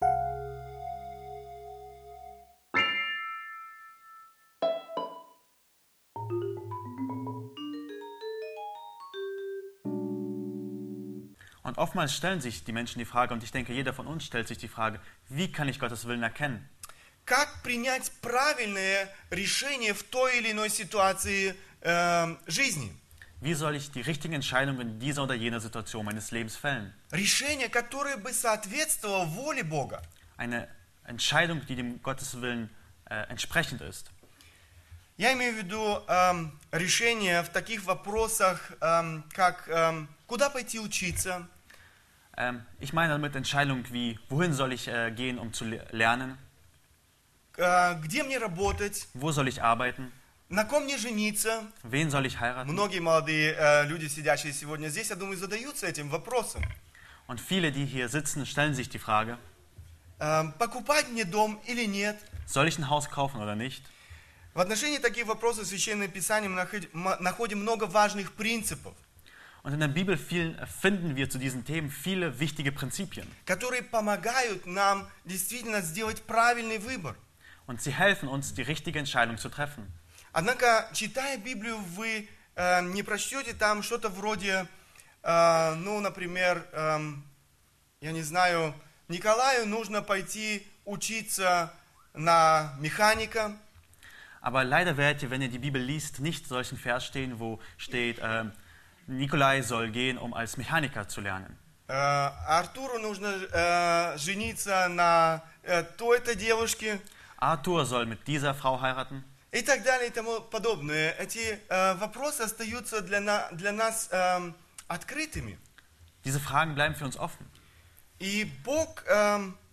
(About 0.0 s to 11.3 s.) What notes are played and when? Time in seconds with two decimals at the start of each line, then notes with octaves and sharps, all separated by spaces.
0.02 C2 G#4 F5 F#5
2.74 E6 A6 C7 D7 F7
4.62 E5
4.97 B5
6.16 A2
6.30 F4
6.42 G4
6.57 G#2
6.71 B5
6.85 B3
6.98 C4
7.10 A#2
7.26 A#2
7.57 D4
7.73 A#4
7.89 G#4
8.01 A#5
8.21 A4
8.42 D#5
8.57 G#5
8.75 A#5
9.00 C#6
9.14 G4
9.38 G4
9.85 B2 G3 G#3 C#4 D4 F#4